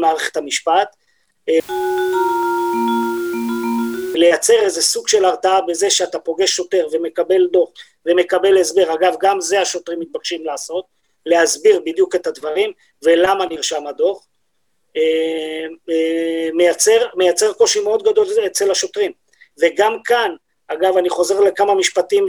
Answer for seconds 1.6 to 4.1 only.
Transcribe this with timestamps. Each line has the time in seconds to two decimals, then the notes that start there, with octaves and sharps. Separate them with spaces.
1.69 F#4 G#5
1.83 F#4
1.98 F#4
2.13 F4 A#5
2.29 F4
2.43 F4
2.58 F4
2.73 A#3
2.88 F4
3.03 F4
3.18 F4
3.34 A#3
3.48 F4 B5
3.64 A#3
3.79 F4
3.94 F#4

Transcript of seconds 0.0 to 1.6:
מערכת המשפט, אה,